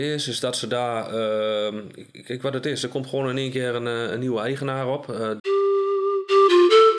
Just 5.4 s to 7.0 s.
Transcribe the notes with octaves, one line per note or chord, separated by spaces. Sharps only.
G4
G4
F4
A4